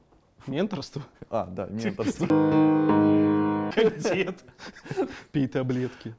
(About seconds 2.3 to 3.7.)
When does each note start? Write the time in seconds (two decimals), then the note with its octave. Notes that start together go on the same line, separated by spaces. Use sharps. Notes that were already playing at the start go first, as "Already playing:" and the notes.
Already playing: G#2 D#3 B4
2.52 D#3
2.89 G#2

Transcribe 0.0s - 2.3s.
Менторство? А, да, менторство.